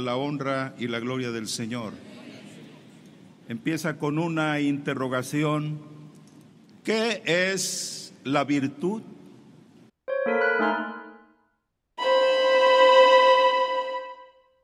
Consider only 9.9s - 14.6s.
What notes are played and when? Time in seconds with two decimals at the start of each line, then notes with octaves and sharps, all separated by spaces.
10.08 C5 C#5
10.26 A#3 A4 A#4 B6
10.41 B5 F#6
10.59 A3 D#4 G#5 C6 F6
11.99 C5 B5